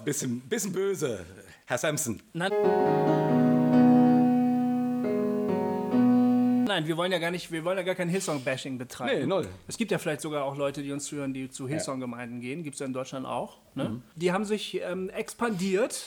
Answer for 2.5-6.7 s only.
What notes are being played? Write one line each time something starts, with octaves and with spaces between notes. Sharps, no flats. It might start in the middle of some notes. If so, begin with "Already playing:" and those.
Already playing: G#3 G#4
F#3 F#4
C#4
D#3 D#4
D#3 D#4
B2 B3
B2 B3
G#3
F#3
B2 B3